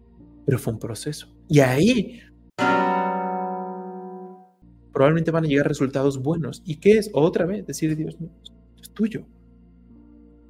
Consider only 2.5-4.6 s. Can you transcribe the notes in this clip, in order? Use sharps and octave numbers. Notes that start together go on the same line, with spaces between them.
F#3 G3 B3 C#4 F#4